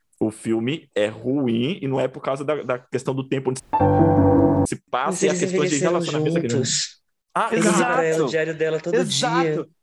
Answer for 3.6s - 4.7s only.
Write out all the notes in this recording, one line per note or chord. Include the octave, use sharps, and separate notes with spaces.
A5
G1 G5
E3
F#2
G1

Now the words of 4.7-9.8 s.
se passa e a questão de relacionamento. é grande. juntos. Ah, Exato. ela o diário dela todo dia. Exato.